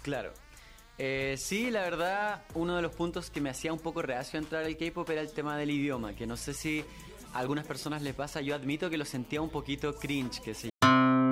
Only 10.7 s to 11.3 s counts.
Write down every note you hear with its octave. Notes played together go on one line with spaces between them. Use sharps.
C3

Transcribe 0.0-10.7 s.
Claro. Eh, sí, la verdad, uno de los puntos que me hacía un poco reacio a entrar al K-pop era el tema del idioma, que no sé si a algunas personas les pasa, yo admito que lo sentía un poquito cringe, que se